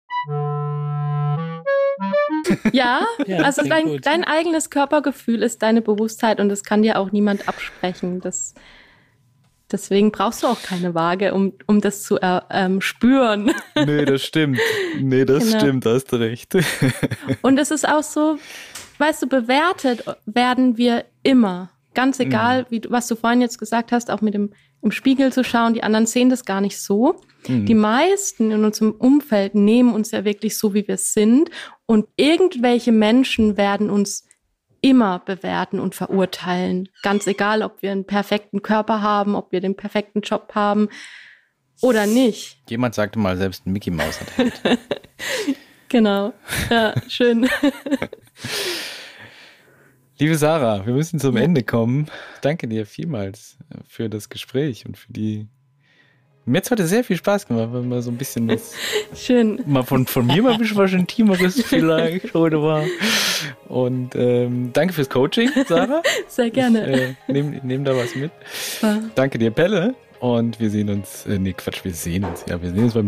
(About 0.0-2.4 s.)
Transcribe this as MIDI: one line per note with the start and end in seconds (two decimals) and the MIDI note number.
0.11 0.20 83
0.26 1.35 50
1.37 1.56 52
1.67 1.90 73
2.00 2.10 55
2.13 2.26 74
2.30 2.39 63